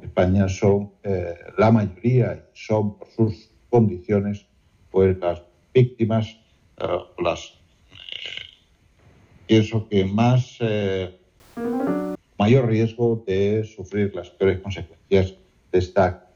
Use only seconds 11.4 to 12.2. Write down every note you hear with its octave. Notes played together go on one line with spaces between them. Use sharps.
A#3
B3
C4
C#4
F#3 D4